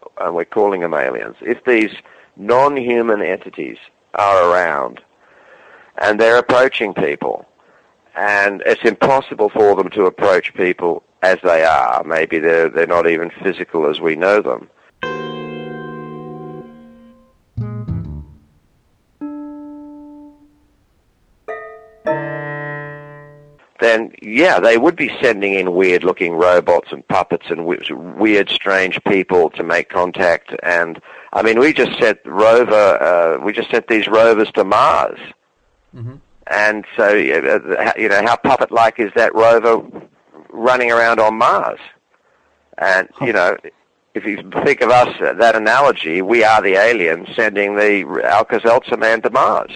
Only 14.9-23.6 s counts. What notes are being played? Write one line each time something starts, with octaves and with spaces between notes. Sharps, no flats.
D#3 A#3 F#4 G4 A4 B4 C5
A#2 G#3
E2 G#2 C3 E3
D2
D4
A4 E5 F5
D3 E4 A#4 D#5